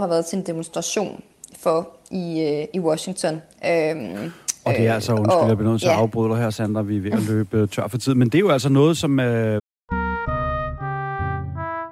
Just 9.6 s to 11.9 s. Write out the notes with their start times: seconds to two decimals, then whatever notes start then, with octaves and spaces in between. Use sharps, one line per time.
9.91 D2 F#3 B3 A#4
10.27 D1 C#2 B2 D#5
10.81 C#3 G4
11.19 F2 A2 C#3
11.57 E4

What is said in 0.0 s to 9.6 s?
har været til en demonstration for i, øh, i Washington. Øhm, og det er altså, undskyld, og, jeg bliver nødt til ja. at afbryde dig her, Sandra, vi er ved at løbe tør for tid. Men det er jo altså noget, som øh,